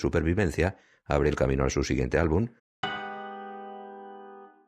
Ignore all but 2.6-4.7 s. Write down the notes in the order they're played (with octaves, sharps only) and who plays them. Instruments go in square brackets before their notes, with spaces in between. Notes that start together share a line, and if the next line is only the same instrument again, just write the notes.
[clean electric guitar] G#3 B3 D#4 G4 F#5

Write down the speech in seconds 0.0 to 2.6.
supervivencia, abre el camino a su siguiente álbum,